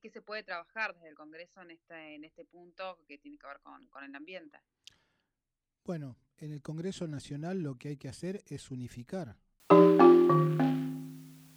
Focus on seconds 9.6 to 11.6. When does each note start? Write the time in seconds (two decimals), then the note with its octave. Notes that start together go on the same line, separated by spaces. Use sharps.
9.70 F3 D#4 G4
9.99 C4 F4
10.30 D#3
10.60 C4